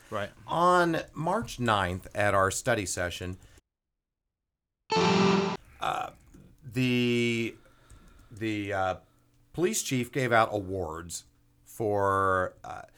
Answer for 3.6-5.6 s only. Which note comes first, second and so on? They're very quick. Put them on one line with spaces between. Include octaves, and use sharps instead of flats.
A4 F3 G4 G3